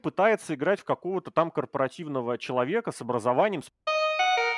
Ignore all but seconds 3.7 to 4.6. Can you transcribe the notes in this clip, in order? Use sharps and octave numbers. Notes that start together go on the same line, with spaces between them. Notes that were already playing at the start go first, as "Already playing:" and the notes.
D#5
F#5
A#4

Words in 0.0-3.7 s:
пытается играть в какого-то там корпоративного человека с образованием, с